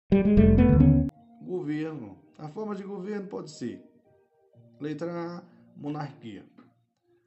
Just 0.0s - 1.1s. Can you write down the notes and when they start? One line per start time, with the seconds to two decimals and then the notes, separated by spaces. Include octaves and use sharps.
0.12 G3
0.25 G#3
0.37 F1 G3 A3
0.58 A3 B3
0.69 D#2 D3
0.80 B3 C#4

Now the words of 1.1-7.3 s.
governo. A forma de governo pode ser letra A, monarquia.